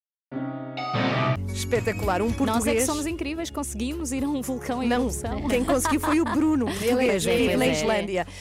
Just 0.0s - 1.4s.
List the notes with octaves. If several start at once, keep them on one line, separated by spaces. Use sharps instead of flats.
C3 C#4 D#4
F#5 D#6
A#2 G3 C4 C#4 A4 C5 D5 D#5
C2 B2 D#3 G4 E5 D#6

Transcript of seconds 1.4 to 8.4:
Espetacular, um português. Nós é que somos incríveis, conseguimos ir a um vulcão em Não, erupção. quem conseguiu foi o Bruno, português, é, vive na é. Islândia.